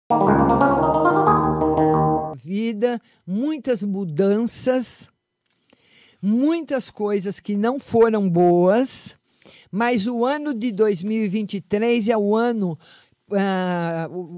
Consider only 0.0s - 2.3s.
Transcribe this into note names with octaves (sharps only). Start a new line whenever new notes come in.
D#3 A#3
G3
C#2 G#3
A#3
C3
A#3
C#2 C#4
C#4
D#3 D#4
D#3 D#4
F4
D#3
G4
D#2 G#4
D#2
D#3
D#3
D#2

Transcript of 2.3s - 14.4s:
vida, muitas mudanças, muitas coisas que não foram boas, mas o ano de 2023 é o ano, uh,